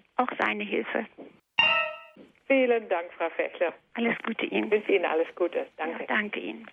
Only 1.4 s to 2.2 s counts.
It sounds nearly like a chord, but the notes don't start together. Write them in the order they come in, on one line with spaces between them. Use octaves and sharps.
A#5 D#5 E5